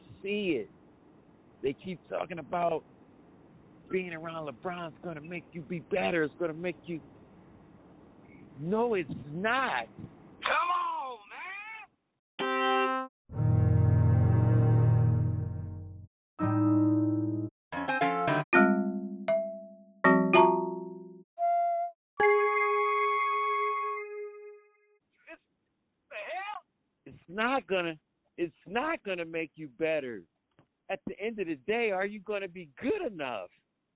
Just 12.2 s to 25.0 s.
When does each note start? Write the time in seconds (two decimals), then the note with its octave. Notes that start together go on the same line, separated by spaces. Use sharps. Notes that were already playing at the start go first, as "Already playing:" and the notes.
12.41 C4 G4
13.30 F#1 A#2 D#3
16.39 A2 G3 G#3 D#4 E6
17.72 F2 C#4
17.88 C4 C5 G#5
18.01 F3 C#4 A4 F5
18.27 D3 D#3 F#3 G3 A3 D#4
18.53 G3 G#3 C4 F4
19.28 E5
20.04 F3 G3 C4 F#4
20.33 F4 F#4 E5 A5 A#5 C#6
21.39 F5
22.20 G#4 C#6 C7